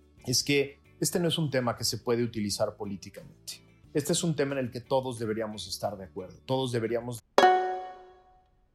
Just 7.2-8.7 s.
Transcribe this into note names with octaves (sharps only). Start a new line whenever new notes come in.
F#4 C#5